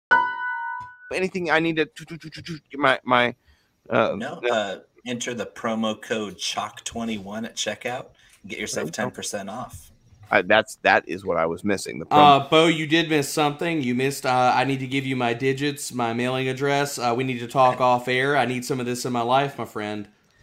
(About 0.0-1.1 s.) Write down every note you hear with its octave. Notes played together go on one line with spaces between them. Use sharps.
A#5 B5 F#6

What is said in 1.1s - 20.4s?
Anything I need to get my my uh, No, uh, enter the promo code CHOCK21 at checkout and get yourself 10% off. Uh, that's that is what I was missing. The. Uh, Bo, you did miss something. You missed. Uh, I need to give you my digits, my mailing address. Uh, we need to talk off air. I need some of this in my life, my friend.